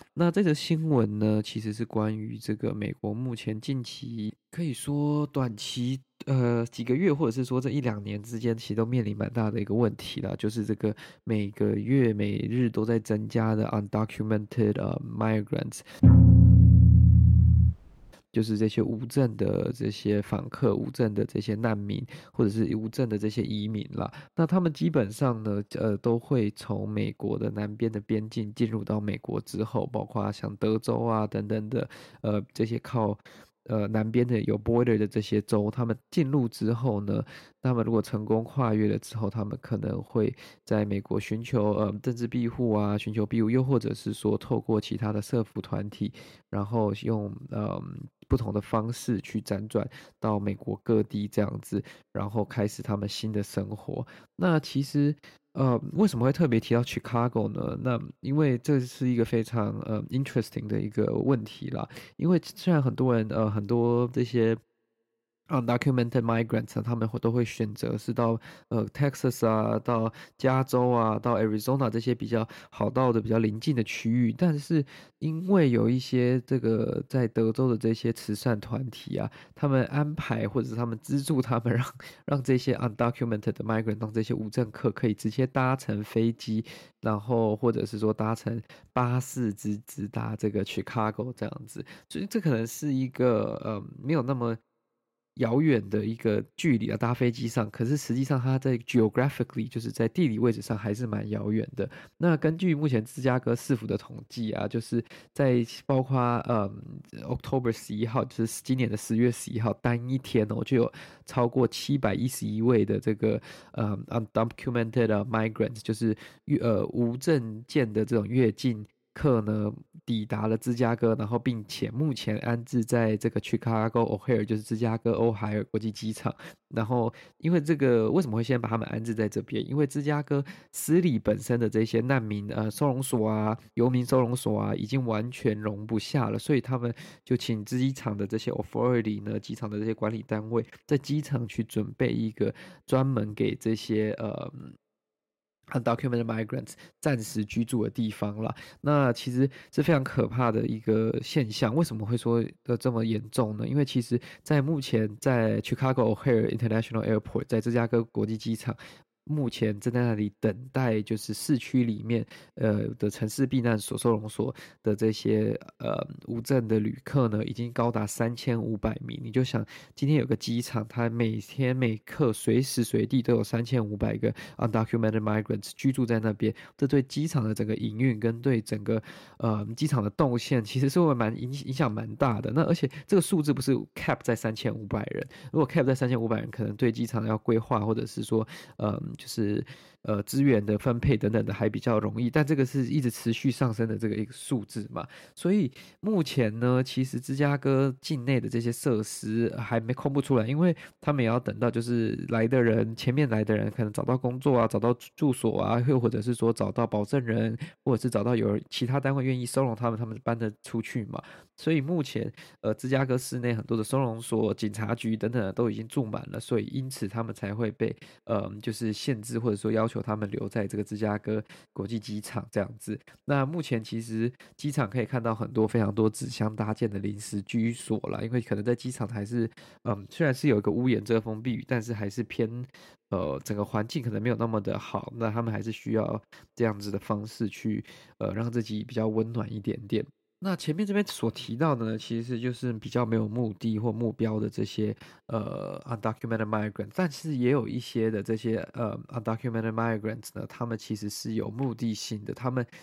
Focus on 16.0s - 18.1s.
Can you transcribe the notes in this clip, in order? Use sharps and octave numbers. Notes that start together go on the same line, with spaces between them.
E2 A#2 F3 C4